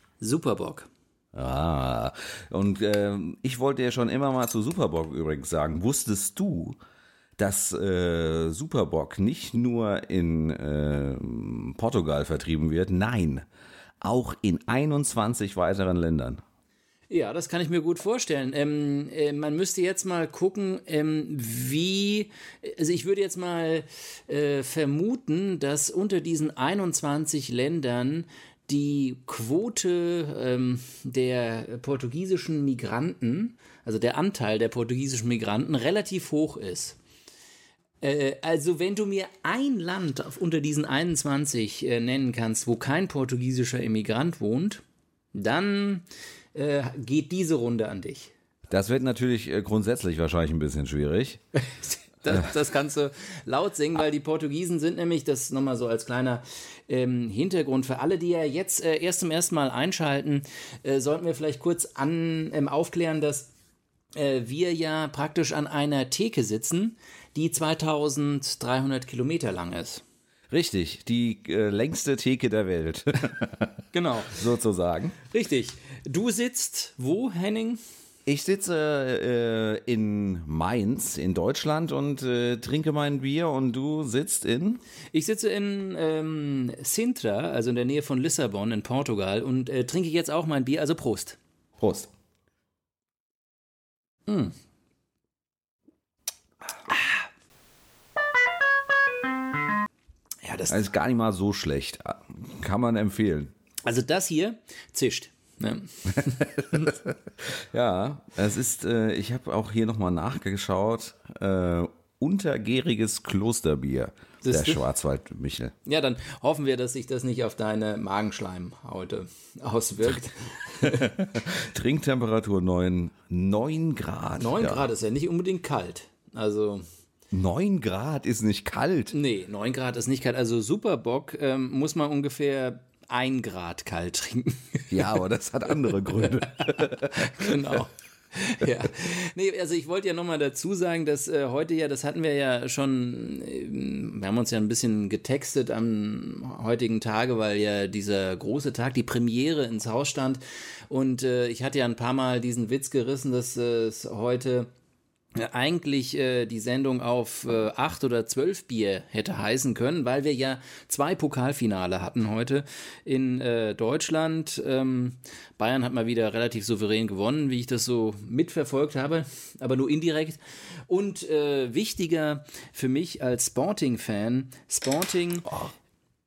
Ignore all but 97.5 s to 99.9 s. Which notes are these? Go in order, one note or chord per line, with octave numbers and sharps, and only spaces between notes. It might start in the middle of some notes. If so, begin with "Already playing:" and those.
D5
B4
F5
C#5
C#5
B4
C4
D3
G#3